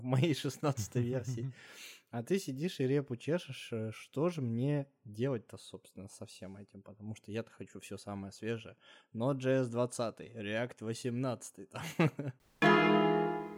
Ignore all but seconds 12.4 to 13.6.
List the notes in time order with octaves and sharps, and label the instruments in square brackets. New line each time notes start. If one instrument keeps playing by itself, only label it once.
[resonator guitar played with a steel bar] E3 F4 G#4 [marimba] G#3 D#4 A#4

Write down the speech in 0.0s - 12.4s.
моей 16 версии. А ты сидишь и репу чешешь, э, что же мне делать-то, собственно, со всем этим, потому что я-то хочу все самое свежее. Node.js 20, React 18, там.